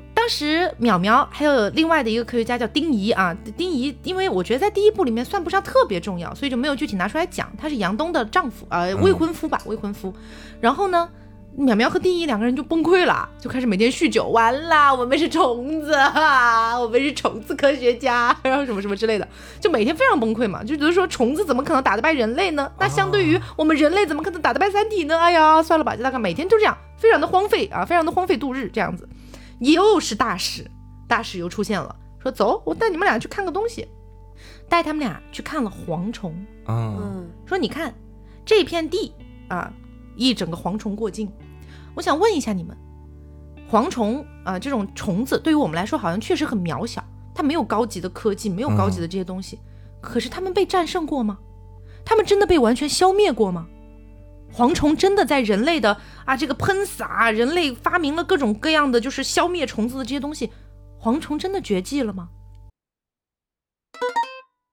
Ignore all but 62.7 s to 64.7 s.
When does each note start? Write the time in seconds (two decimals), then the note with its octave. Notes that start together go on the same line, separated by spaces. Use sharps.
63.94 E5
64.01 B4
64.09 F5
64.16 A#5
64.23 C5